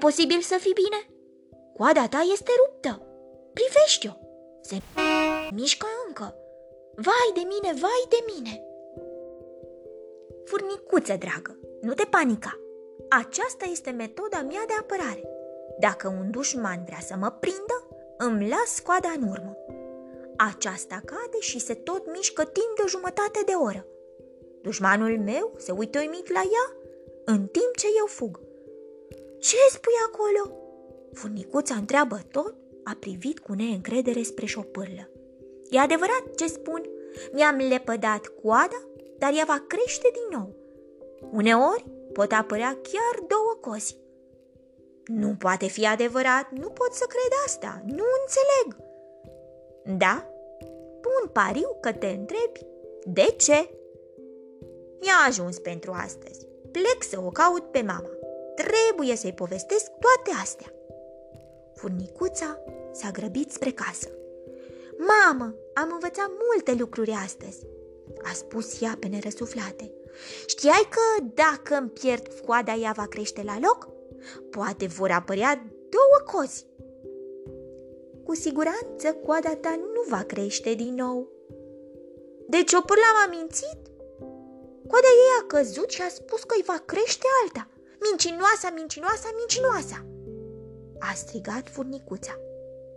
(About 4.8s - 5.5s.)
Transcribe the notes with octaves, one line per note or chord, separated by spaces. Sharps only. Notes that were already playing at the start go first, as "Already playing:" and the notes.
D#4 F#4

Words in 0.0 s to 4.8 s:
posibil să fii bine? Coada ta este ruptă. Privește-o. Se